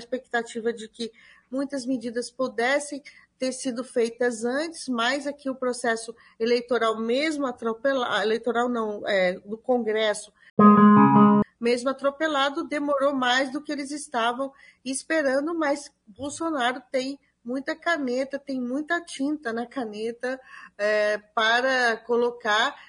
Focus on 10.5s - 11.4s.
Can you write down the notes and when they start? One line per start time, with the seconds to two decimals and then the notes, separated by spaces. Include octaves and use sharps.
10.59 G#3
10.77 G#3
10.97 C#3
11.16 G#3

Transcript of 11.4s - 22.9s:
mesmo atropelado, demorou mais do que eles estavam esperando, mas Bolsonaro tem muita caneta, tem muita tinta na caneta é, para colocar,